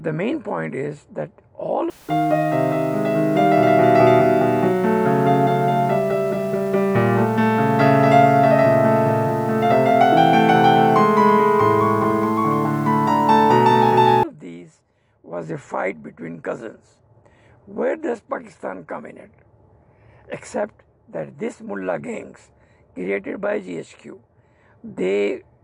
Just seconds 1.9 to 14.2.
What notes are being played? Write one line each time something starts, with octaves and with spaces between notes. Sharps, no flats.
D#3 F5
D#3 D#5
C3 E5
C3 E5
G#3
E5
D#3
G3 F5
E5
B2
F5
E5
B2 F5
B2 E5
F5
B2
B2
F#3
A3
C#3
C#3 F5
C#3 F5
A3 F5
G3 E5
G3 E5
G3 E5
G3
G3
A#2
A3
A3
C#3
C#3 E5
A3 E5
F5
C#3
A3 E5
D#5
E5
A#2
A3
A#2
A#2
A3
F5
C3 E5
C3 F5
F#5
E3 G5
A3 G5
C3 F#5
G5
A3
G#3 C6
G#3 B5
C6
G#3
A2 C6
G#3 C#6
A2 C6
A3 C6
C#6
D3
C6
D3
A3 B5
D3 A#5
A3 A5
B2 A#5
A5
A3
G#5
B2 A5
G#5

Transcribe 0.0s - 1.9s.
the main point is that all